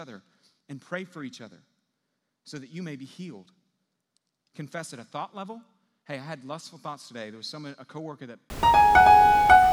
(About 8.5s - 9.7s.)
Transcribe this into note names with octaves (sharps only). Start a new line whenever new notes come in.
A#5
G#5
F#5
G#5
F#5